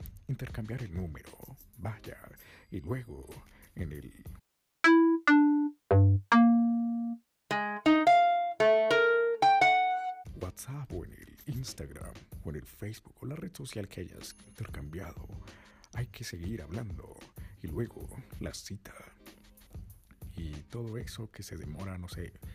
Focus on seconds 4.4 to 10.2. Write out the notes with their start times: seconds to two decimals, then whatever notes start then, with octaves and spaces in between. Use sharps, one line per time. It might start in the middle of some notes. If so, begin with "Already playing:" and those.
4.84 E4
5.27 D4
5.91 G2
6.32 A#3
7.51 G#3
7.86 D#4
8.07 F5
8.60 A3
8.90 A#4
9.42 G5
9.61 F#5